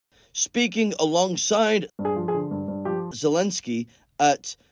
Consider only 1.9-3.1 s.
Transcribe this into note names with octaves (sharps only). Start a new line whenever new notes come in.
G2
G#4
F3
G#4
D3
G2
G2
F3 G4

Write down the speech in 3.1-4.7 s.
Zelensky at